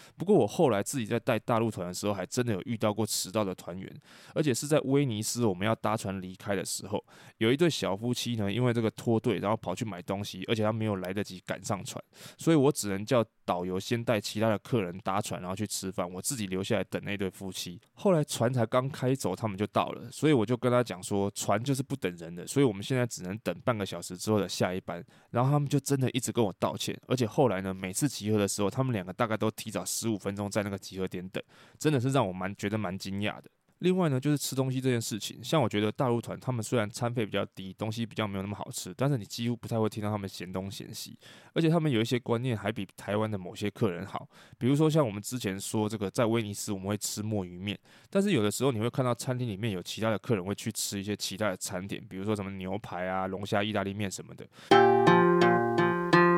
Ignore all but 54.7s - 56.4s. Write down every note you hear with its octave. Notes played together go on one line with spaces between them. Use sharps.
A#2 G4
F3
A#2
F3
F3